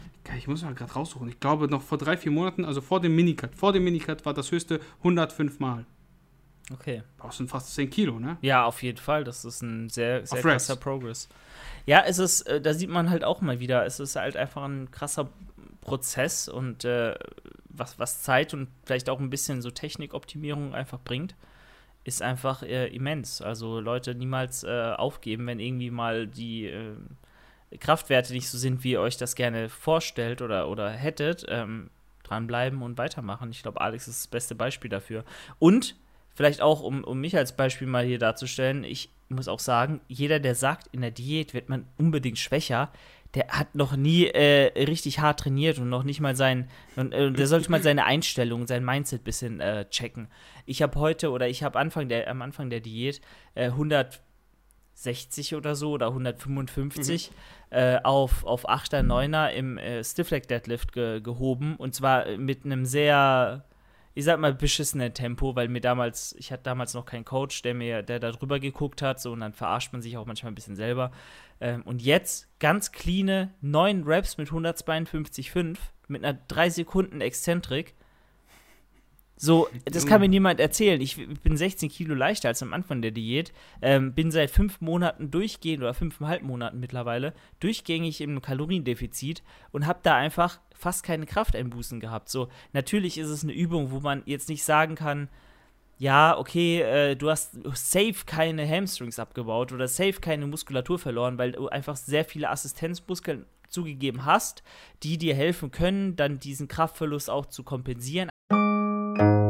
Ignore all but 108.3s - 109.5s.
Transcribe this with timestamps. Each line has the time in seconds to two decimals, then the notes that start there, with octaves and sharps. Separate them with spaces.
108.50 G#3 D6
109.16 G#2 D#7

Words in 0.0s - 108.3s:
ich muss mal gerade raussuchen. Ich glaube, noch vor drei, vier Monaten, also vor dem Minicut, vor dem Minicut war das höchste 105 Mal. Okay. Brauchst du fast 10 Kilo, ne? Ja, auf jeden Fall. Das ist ein sehr, sehr krasser Progress. Ja, es ist, äh, da sieht man halt auch mal wieder, es ist halt einfach ein krasser Prozess und äh, was, was Zeit und vielleicht auch ein bisschen so Technikoptimierung einfach bringt, ist einfach äh, immens. Also Leute niemals äh, aufgeben, wenn irgendwie mal die äh, Kraftwerte nicht so sind, wie ihr euch das gerne vorstellt oder, oder hättet. Ähm, dranbleiben und weitermachen. Ich glaube, Alex ist das beste Beispiel dafür. Und vielleicht auch, um, um mich als Beispiel mal hier darzustellen, ich muss auch sagen, jeder, der sagt, in der Diät wird man unbedingt schwächer, der hat noch nie äh, richtig hart trainiert und noch nicht mal sein, äh, der sollte mal seine Einstellung, sein Mindset ein bisschen äh, checken. Ich habe heute oder ich habe Anfang der, am Anfang der Diät 160 äh, oder so oder 155 mhm. Äh, auf, auf 8er, 9er im äh, Stiff Leg Deadlift ge gehoben und zwar mit einem sehr ich sag mal, beschissene Tempo, weil mir damals, ich hatte damals noch keinen Coach, der mir, der da drüber geguckt hat, so und dann verarscht man sich auch manchmal ein bisschen selber. Ähm, und jetzt ganz cleane 9 Raps mit 152,5 mit einer 3 Sekunden Exzentrik so, das kann mir niemand erzählen. Ich bin 16 Kilo leichter als am Anfang der Diät. Ähm, bin seit fünf Monaten durchgehend oder fünfeinhalb Monaten mittlerweile durchgängig im Kaloriendefizit und habe da einfach fast keine Krafteinbußen gehabt. So, natürlich ist es eine Übung, wo man jetzt nicht sagen kann, ja, okay, äh, du hast safe keine Hamstrings abgebaut oder safe keine Muskulatur verloren, weil du einfach sehr viele Assistenzmuskeln zugegeben hast, die dir helfen können, dann diesen Kraftverlust auch zu kompensieren.